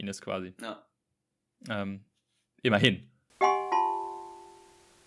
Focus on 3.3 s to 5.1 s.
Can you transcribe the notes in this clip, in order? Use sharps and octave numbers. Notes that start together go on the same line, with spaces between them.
G4 D#5 F#5 G#5 C6 C#6
F4 A5 C6